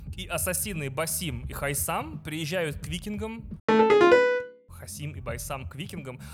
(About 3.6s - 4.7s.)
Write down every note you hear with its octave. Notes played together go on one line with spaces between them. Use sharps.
A3
A4
G#4
F4
B4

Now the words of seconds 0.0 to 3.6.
И ассасины Басим и Хайсам приезжают к викингам.